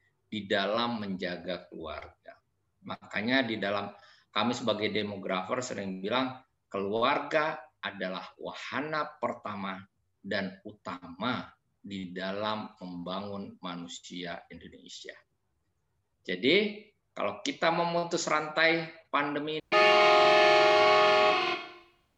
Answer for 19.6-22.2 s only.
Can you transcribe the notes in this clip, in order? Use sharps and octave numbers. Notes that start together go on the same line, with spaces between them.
F4 F#4 G#4 D#5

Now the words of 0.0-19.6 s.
di dalam menjaga keluarga. Makanya di dalam kami sebagai demografer sering bilang keluarga adalah wahana pertama dan utama di dalam membangun manusia Indonesia. Jadi kalau kita memutus rantai pandemi